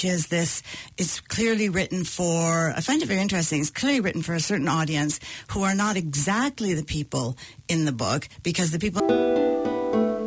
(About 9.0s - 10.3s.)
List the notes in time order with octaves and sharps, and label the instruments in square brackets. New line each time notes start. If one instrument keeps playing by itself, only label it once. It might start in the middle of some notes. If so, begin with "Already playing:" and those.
Already playing: [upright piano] E4 G4
[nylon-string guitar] B3
D4
B3
A3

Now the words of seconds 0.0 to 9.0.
is this. It's clearly written for. I find it very interesting. It's clearly written for a certain audience who are not exactly the people in the book, because the people